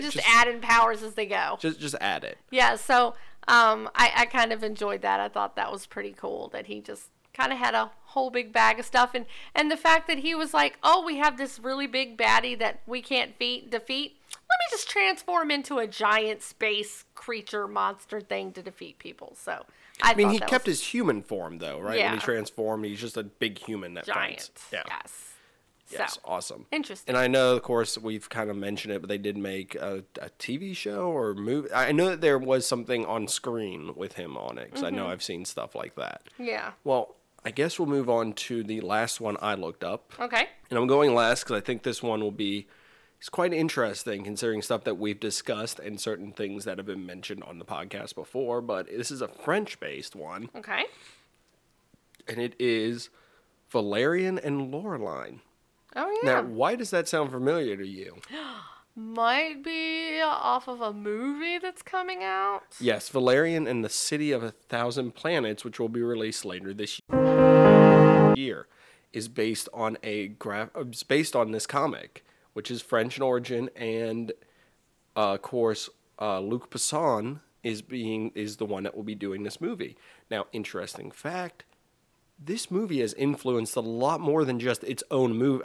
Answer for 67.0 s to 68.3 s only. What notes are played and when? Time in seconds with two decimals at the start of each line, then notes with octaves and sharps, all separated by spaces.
67.13 D#3 C4
67.38 C4
67.65 G#3
67.91 G#3
68.17 G#3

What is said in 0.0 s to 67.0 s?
just, just, adding powers as they go. just just add it. yeah, so um, I, I kind of enjoyed that. I thought that was pretty cool that he just kind of had a whole big bag of stuff and and the fact that he was like, oh, we have this really big baddie that we can't feat, defeat. Let me just transform into a giant space creature monster thing to defeat people. So I, I mean, he kept was his human form though, right? yeah. When he transformed, he's just a big human that giant. fights. Yeah. Yes. Yes. So Awesome. interesting. And I know, of course, we've kind of mentioned it, but they did make a, a TV show or movie. I know that there was something on screen with him on it because I Mm-hmm. know I've seen stuff like that. yeah. Well, I guess we'll move on to the last one I looked up. Okay. And I'm going last because I think this one will be it's quite interesting considering stuff that we've discussed and certain things that have been mentioned on the podcast before. But this is a French based one, Okay. and it is Valerian and Laureline. Oh yeah. Now, why does that sound familiar to you? Might be off of a movie that's coming out. Yes, Valerian and the City of a Thousand Planets, which will be released later this